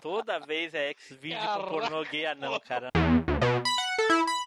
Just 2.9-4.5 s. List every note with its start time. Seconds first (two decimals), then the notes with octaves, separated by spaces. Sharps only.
2.95 E2
3.28 D2
3.41 B2
3.65 B5
3.78 F#5
3.98 A4
4.10 E4
4.27 B5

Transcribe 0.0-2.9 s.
Toda vez é X-Video com pornô gay anão, cara.